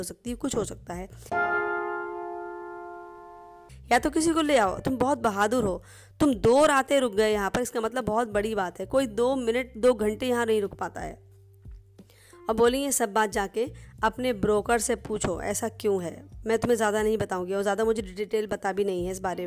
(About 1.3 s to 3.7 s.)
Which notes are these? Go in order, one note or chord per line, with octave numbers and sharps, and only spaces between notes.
F4 G#4 F5 A5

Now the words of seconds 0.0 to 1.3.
सकती है, कुछ हो सकता है।